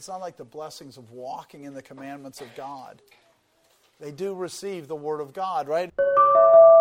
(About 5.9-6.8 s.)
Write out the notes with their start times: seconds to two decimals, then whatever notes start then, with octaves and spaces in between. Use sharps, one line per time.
5.99 C#5
6.17 D6
6.35 E5
6.53 E5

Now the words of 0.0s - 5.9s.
It's not like the blessings of walking in the commandments of God. They do receive the word of God, right?